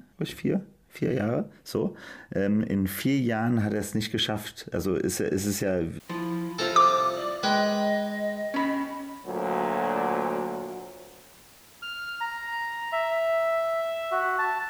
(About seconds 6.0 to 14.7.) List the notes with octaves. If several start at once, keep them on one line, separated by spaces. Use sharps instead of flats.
F3 E4
C2 F4 A4 C5 A#5
D6
D5
G#3 B4 D#5 G5
C#4 B5
D2 A#2 F#3
F6
A#5
E5
F#4
A5